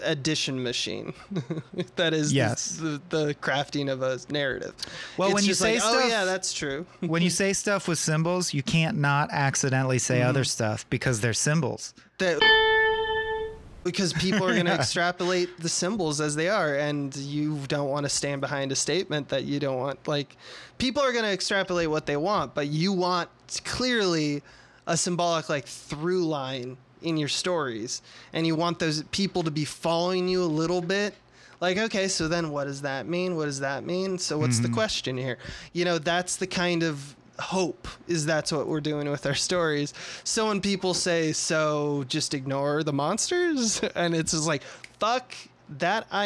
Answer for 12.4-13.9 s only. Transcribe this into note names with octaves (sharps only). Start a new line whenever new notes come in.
A4